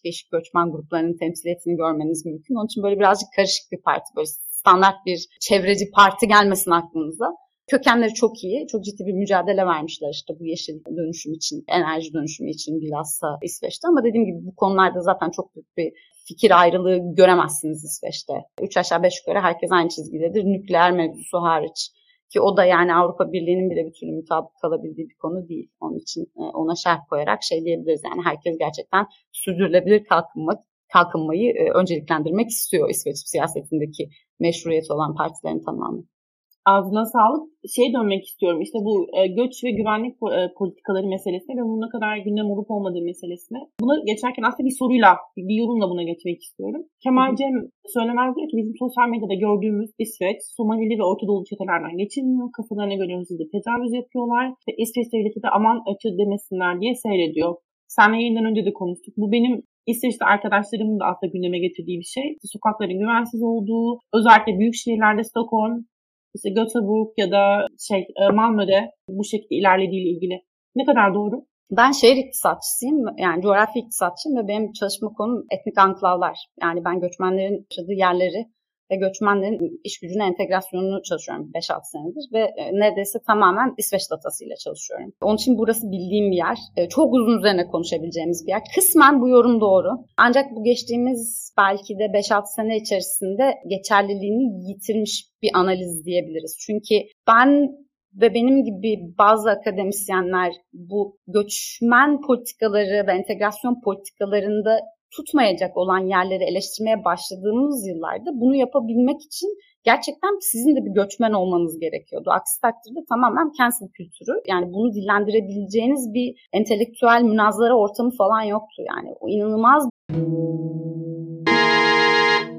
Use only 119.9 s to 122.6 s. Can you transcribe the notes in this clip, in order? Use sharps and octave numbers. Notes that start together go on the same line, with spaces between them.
D#3 E3
A#3 E4 G#4 A#4 C6